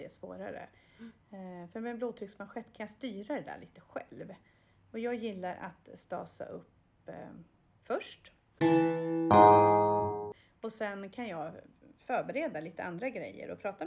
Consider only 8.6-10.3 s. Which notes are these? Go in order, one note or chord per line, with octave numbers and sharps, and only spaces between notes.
E3 A5
G#2 G#4 G5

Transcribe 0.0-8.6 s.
det är svårare. Mm. För med blodtrycksmanschett kan jag styra det där lite själv. Och jag gillar att stasa upp eh, först.